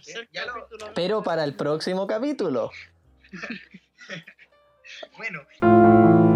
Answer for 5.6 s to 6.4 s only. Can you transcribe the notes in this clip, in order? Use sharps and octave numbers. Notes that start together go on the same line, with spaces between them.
A2 F4
A2
E3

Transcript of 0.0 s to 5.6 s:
Tercer Ya lo- capítulo. Pero para el próximo capítulo. bueno,